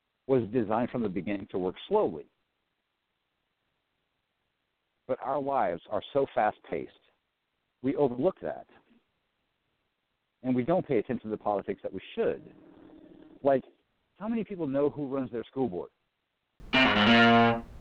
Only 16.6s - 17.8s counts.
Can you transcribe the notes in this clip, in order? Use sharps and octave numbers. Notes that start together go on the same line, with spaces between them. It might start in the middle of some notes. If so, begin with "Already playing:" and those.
C3
G#2
G#2
A#2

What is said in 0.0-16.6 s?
was designed from the beginning to work slowly. But our lives are so fast paced, we overlook that. And we don't pay attention to the politics that we should. Like, how many people know who runs their school board?